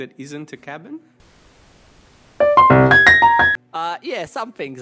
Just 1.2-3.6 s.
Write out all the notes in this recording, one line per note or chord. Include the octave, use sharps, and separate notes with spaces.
D5
C6
C2
G#6
A#6
A#5
G#6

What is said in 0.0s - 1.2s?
that isn't a cabin?